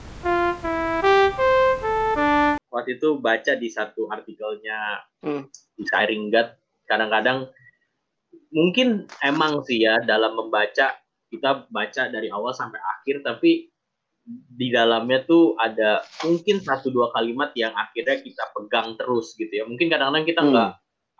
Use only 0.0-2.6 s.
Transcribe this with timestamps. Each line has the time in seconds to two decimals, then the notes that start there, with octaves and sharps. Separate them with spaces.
0.24 F4
0.64 E4
1.02 G4
1.39 C5
1.83 A4
2.16 D4